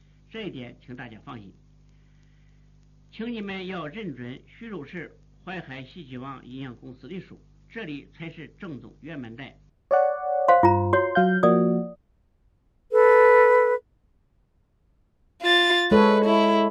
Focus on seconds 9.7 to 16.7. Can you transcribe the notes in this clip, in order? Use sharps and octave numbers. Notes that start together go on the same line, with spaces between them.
C#5 D5 F#5
C5 F5 C6
G2 F4 A#5
F#4 C#5 C6
F#3 F5 G6
F3 A#3 F#4 D5 D#6
A4 B4
F4 A6
G#3 A4 B4 C#5
E4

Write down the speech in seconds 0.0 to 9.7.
这一点，请大家放心。请你们要认准徐州市淮海戏剧网音像公司的书，这里才是正宗原版带。